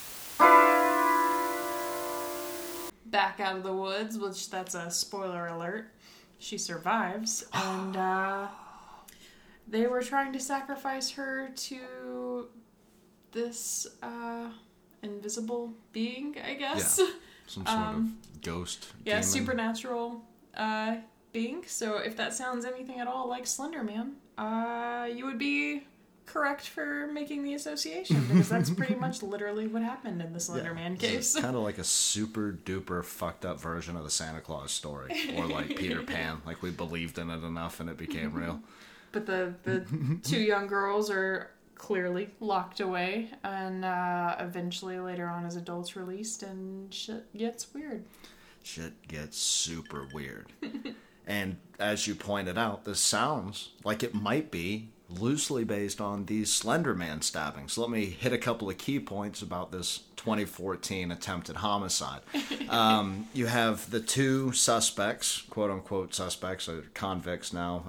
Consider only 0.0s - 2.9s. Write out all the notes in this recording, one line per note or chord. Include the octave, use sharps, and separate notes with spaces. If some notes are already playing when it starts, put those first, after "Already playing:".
D4 E4 F4 B4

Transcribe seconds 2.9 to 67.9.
back out of the woods, which that's a spoiler alert. she survives, and uh, they were trying to sacrifice her to this uh, invisible being, I guess. Yeah. Some sort of ghost. Um, Yeah, demon. supernatural uh, being. So if that sounds anything at all like Slender Man, uh, you would be correct for making the association because that's pretty much literally what happened in the Slender Man case. kind of like a super duper fucked up version of the Santa Claus story, or like Peter Pan. Like we believed in it enough and it became real. But the the two young girls are clearly locked away, and uh, eventually later on, as adults, released, and shit gets weird. Shit gets super weird. and as you pointed out, this sounds like it might be loosely based on these Slender Man stabbings. Let me hit a couple of key points about this 2014 attempted homicide. Um, you have the two suspects, quote unquote suspects, or convicts now.